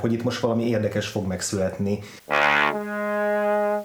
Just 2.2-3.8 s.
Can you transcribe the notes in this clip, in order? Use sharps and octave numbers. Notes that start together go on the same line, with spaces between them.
D2
G#3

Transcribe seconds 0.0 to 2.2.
hogy itt most valami érdekes fog megszületni,